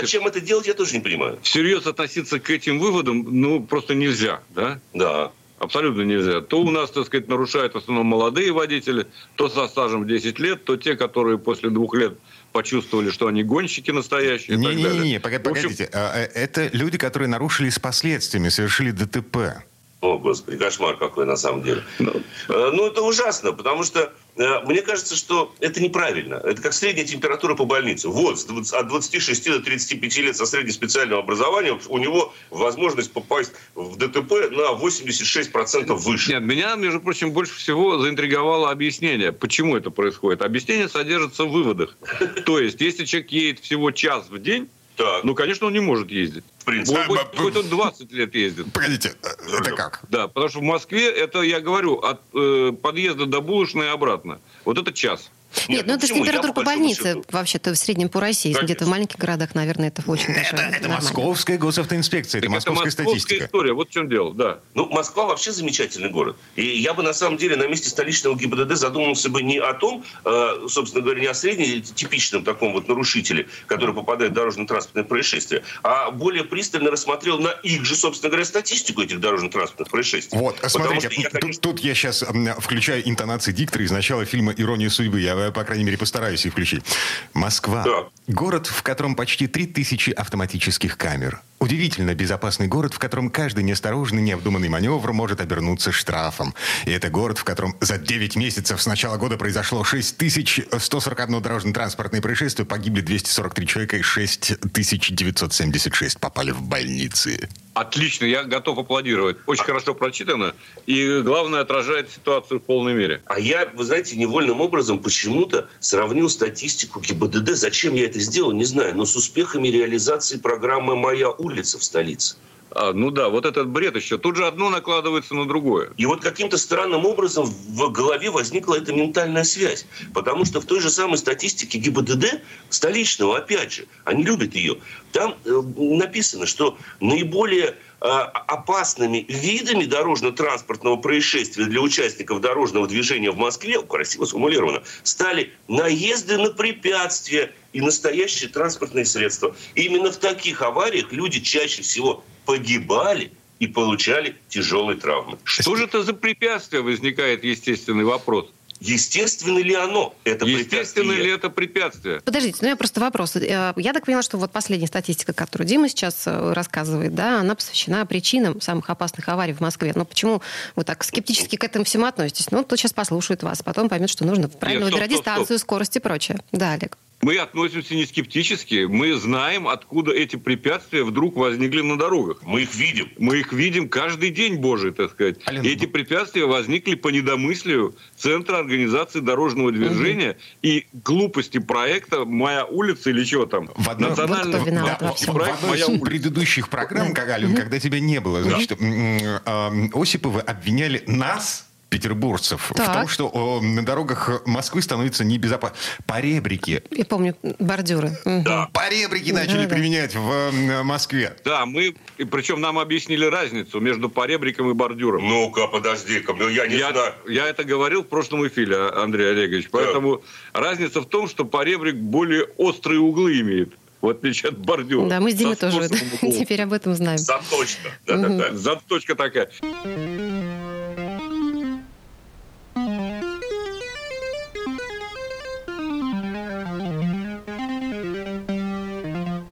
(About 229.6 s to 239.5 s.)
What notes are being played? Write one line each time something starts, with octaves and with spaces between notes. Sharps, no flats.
D#4
F4
G3
D#3
F3
G#3
G3
F3
F3
G3
D#4
D#4
D4
D4
C4
B3
G#3
G3
G#3
F4
B4
G#4
G4
B4
D5
C5
C5
D5
G#4
C4
B4
G#4
G#4
C5
C5
D5
C5
F4
D#4
D4
C4
G3
G3
G#3
G3
F3
G3
F3
D#3
F3
G3
G#3
G#3
C4
C4
C4
G#3
F3
G3
G3
G3
D#3
F3
F3